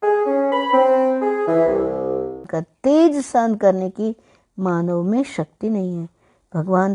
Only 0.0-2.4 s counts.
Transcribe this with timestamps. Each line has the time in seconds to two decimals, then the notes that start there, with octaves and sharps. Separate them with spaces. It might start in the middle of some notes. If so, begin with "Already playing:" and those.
0.03 G#4
0.25 C#4
0.51 B5
0.73 C4
1.21 G#4
1.48 E3
1.66 C2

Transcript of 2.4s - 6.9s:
का तेज सहन करने की मानव में शक्ति नहीं है। भगवान